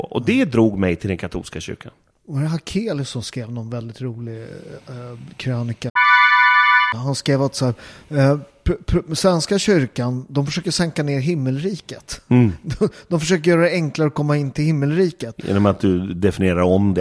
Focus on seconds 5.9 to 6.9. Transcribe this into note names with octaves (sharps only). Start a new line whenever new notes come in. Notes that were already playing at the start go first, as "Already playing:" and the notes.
B5 D6 F#6 A6 C7 C#7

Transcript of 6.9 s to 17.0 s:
Han skrev att så här, eh, Svenska kyrkan, de försöker sänka ner himmelriket. Mm. De, de försöker göra det enklare att komma in till himmelriket. Genom att du definierar om det.